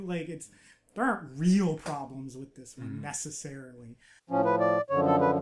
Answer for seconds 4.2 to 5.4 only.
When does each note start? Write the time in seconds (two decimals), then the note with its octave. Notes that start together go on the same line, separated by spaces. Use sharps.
4.30 A2 F3 C#4
4.45 B4
4.60 D5
4.90 F#2 D3 F3 C#5
5.06 A4
5.21 B4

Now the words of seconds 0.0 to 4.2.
Like it's there aren't real problems with this Mm-hmm. one necessarily.